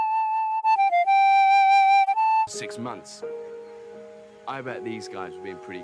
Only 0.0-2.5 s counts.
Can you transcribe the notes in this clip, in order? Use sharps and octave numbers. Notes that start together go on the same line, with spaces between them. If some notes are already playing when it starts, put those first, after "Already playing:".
Already playing: A5
A5
G5
F5
G5
G5
A5